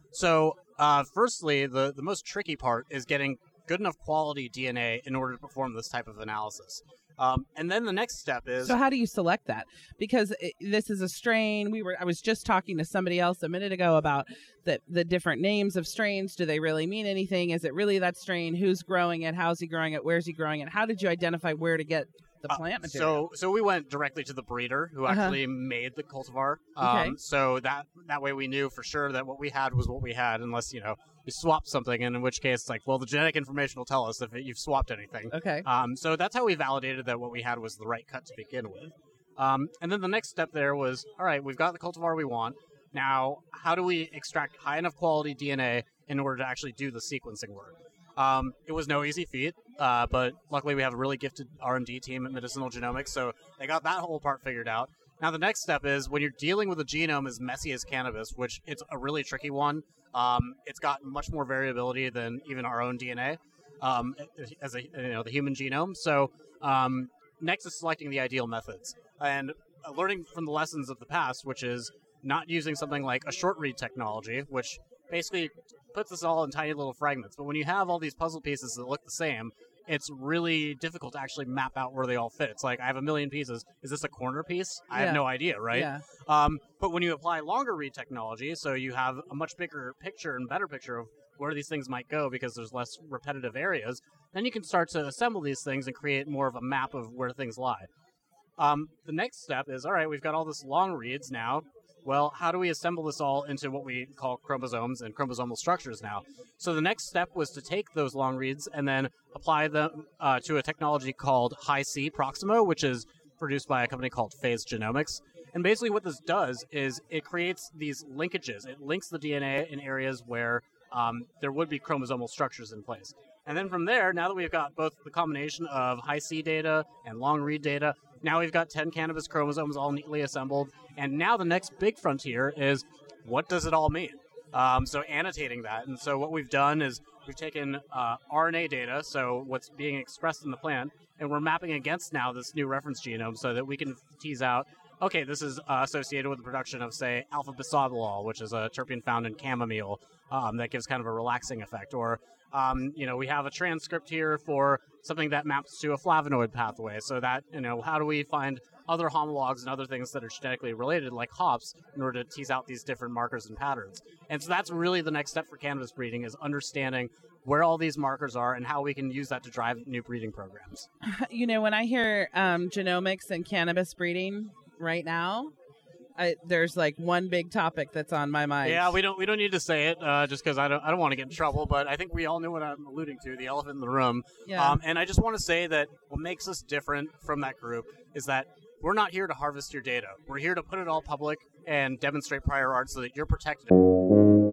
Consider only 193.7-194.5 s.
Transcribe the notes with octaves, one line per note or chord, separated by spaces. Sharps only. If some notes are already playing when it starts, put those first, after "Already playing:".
Already playing: F#2
G#2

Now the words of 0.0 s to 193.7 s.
So, uh, firstly, the, the most tricky part is getting good enough quality DNA in order to perform this type of analysis. Um, and then the next step is so how do you select that? Because it, this is a strain. We were I was just talking to somebody else a minute ago about the the different names of strains. Do they really mean anything? Is it really that strain? Who's growing it? How's he growing it? Where's he growing it? How did you identify where to get the uh, plant uh, material. So, so we went directly to the breeder who uh-huh. actually made the cultivar. Um, okay. So that that way we knew for sure that what we had was what we had, unless you know we swapped something, and in which case, like, well, the genetic information will tell us if it, you've swapped anything. Okay. Um, so that's how we validated that what we had was the right cut to begin with. Um, and then the next step there was, all right, we've got the cultivar we want. Now, how do we extract high enough quality DNA in order to actually do the sequencing work? Um, it was no easy feat, uh, but luckily we have a really gifted R&D team at Medicinal Genomics, so they got that whole part figured out. Now the next step is when you're dealing with a genome as messy as cannabis, which it's a really tricky one. Um, it's got much more variability than even our own DNA um, as a you know the human genome. So um, next is selecting the ideal methods and learning from the lessons of the past, which is not using something like a short read technology, which basically puts us all in tiny little fragments. But when you have all these puzzle pieces that look the same, it's really difficult to actually map out where they all fit. It's like I have a million pieces. Is this a corner piece? I have no idea, right? Yeah. Um, but when you apply longer read technology, so you have a much bigger picture and better picture of where these things might go because there's less repetitive areas, then you can start to assemble these things and create more of a map of where things lie. Um, the next step is all right, we've got all this long reads now well, how do we assemble this all into what we call chromosomes and chromosomal structures now? So the next step was to take those long reads and then apply them uh, to a technology called Hi-C Proximo, which is produced by a company called Phase Genomics. And basically, what this does is it creates these linkages. It links the DNA in areas where um, there would be chromosomal structures in place. And then from there, now that we've got both the combination of Hi-C data and long read data, now we've got 10 cannabis chromosomes all neatly assembled. And now the next big frontier is what does it all mean? Um, so annotating that. And so what we've done is we've taken uh, RNA data, so what's being expressed in the plant, and we're mapping against now this new reference genome so that we can tease out okay, this is uh, associated with the production of, say, alpha bisabolol, which is a terpene found in chamomile um, that gives kind of a relaxing effect. Or, um, you know, we have a transcript here for something that maps to a flavonoid pathway. So that, you know, how do we find other homologs and other things that are genetically related, like hops, in order to tease out these different markers and patterns? And so that's really the next step for cannabis breeding is understanding where all these markers are and how we can use that to drive new breeding programs. You know, when I hear um, genomics and cannabis breeding right now, I, there's like one big topic that's on my mind. Yeah, we don't we don't need to say it uh, just because I don't I don't want to get in trouble, but I think we all know what I'm alluding to the elephant in the room. Yeah. Um, and I just want to say that what makes us different from that group is that we're not here to harvest your data. We're here to put it all public and demonstrate prior art so that you're protected